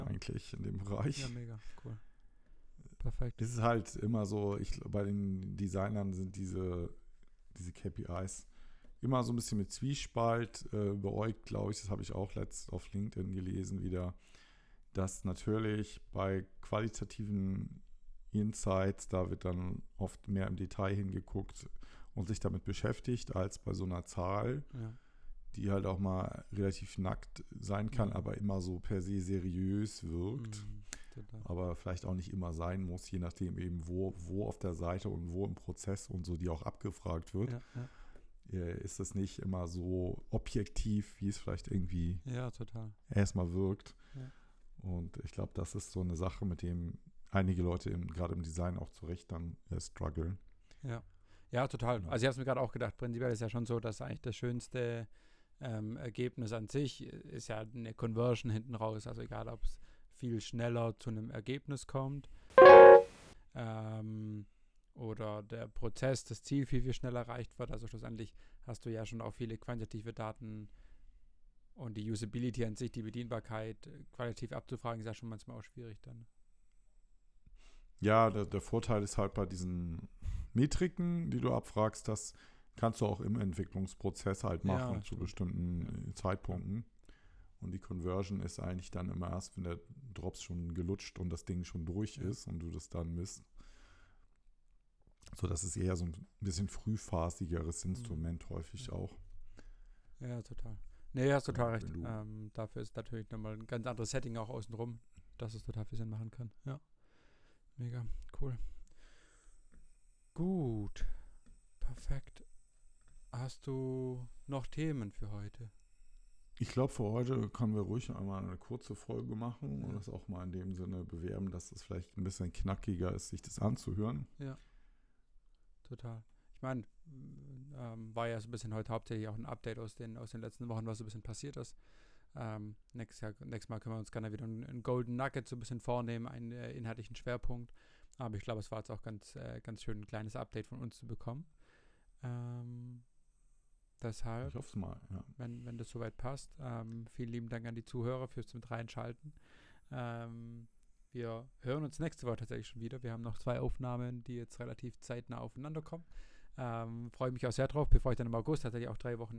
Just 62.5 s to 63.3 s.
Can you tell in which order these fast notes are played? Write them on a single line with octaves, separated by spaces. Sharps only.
C5 F#4 C#5 G#5 A#4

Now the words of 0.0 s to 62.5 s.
eigentlich in dem Bereich. ja, mega, cool. Perfekt. Es ist halt immer so, ich, bei den Designern sind diese, diese KPIs immer so ein bisschen mit Zwiespalt äh, beäugt, glaube ich. Das habe ich auch letzt auf LinkedIn gelesen wieder, dass natürlich bei qualitativen Insights, da wird dann oft mehr im Detail hingeguckt und sich damit beschäftigt, als bei so einer Zahl, Ja. die halt auch mal relativ nackt sein kann, Mhm. aber immer so per se seriös wirkt total. aber vielleicht auch nicht immer sein muss, je nachdem eben, wo, wo auf der Seite und wo im Prozess und so, die auch abgefragt wird, Ja, ja. Äh, ist es nicht immer so objektiv, wie es vielleicht irgendwie ja, total. erstmal wirkt. Ja. Und ich glaube, das ist so eine Sache, mit dem einige Leute gerade im Design auch zu Recht dann äh, strugglen. Ja, ja total. Also ich habe es mir gerade auch gedacht, prinzipiell ist ja schon so, dass eigentlich das schönste ähm, Ergebnis an sich ist ja eine Conversion hinten raus. Also egal, ob es viel schneller zu einem Ergebnis kommt